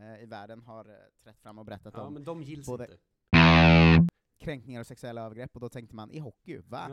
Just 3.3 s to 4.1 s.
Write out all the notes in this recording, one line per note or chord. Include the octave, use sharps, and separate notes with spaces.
E2